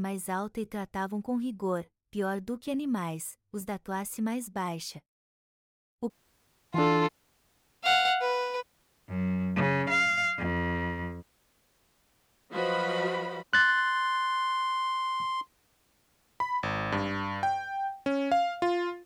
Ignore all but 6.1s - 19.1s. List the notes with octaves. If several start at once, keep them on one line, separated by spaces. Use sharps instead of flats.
E3 D4 F4 A4
F5 F#5
B4
F#2
C#3
F5
F2
F3 F#3 F#4 B4 D#5 B5
C6 F#6 A6
B5
G#1
G2
G5
C#4
F5
F4